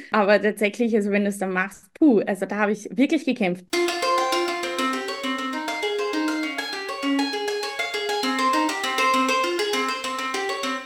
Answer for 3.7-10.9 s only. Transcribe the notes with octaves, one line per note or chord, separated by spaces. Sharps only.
F4
F4
C5
G5
F4
F4
C4
C4
G4
C#5
C4
C4
D#4
F5
G#4
C5
D#4
F5
C#4
G#5
G4
C#5
C#4
G#5
G#4
G#5
C#5
F5
G#4
G#5
C4
C5
D#4
G4
C4
C5
C4
C5
F4
G#4
C4
C5
C4
C4
G4
C#5
C4